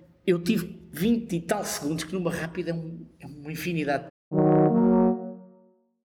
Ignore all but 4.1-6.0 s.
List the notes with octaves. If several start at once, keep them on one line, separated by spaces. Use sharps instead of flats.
D#3 F#3
F#3 A#3